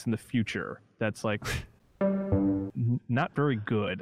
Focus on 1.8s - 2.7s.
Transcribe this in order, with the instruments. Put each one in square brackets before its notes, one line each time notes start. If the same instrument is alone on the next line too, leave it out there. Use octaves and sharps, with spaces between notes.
[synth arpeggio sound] G3
G2